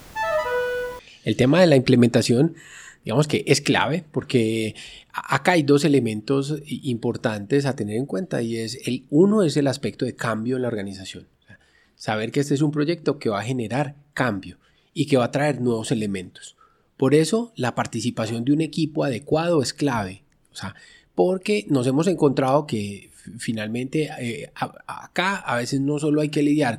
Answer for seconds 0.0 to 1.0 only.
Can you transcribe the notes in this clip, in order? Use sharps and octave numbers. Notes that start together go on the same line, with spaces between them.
A5
E5
D#5
B5
B4